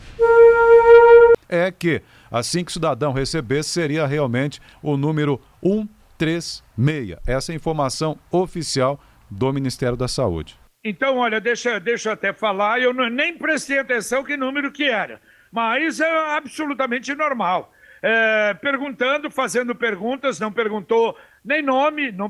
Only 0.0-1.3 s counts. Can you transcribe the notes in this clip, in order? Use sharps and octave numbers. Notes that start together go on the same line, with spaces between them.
A#4